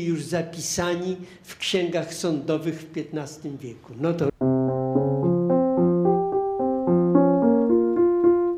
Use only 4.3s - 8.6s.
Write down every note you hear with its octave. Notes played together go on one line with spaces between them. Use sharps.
C3
C4
C#3
F3
C4
F3
G4
G4
C4
F3
C#4
A#3
F4
F4
F4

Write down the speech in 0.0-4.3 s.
już zapisani w księgach sądowych w XV wieku. No to